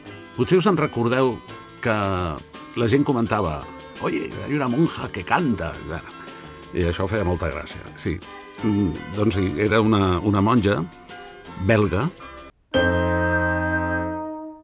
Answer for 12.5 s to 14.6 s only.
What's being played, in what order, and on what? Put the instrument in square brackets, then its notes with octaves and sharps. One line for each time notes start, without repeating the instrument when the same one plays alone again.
[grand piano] F2 C4 G7 [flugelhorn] D#4 [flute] G6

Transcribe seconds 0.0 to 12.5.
potser us en recordeu que la gent comentava Oye, hay una monja que canta. I això feia molta gràcia, sí. Mm, doncs sí, era una, una monja belga